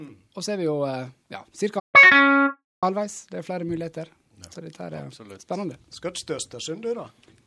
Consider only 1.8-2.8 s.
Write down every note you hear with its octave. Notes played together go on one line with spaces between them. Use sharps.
C#5
F#4
C#4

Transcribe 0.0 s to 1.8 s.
Og så er vi jo eh, ja, ca.